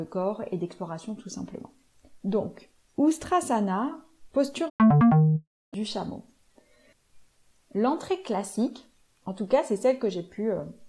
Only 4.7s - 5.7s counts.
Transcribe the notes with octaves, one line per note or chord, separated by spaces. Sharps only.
A3
D3
A#3
D#3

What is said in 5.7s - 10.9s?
du chameau. L'entrée classique, en tout cas c'est celle que j'ai pu euh,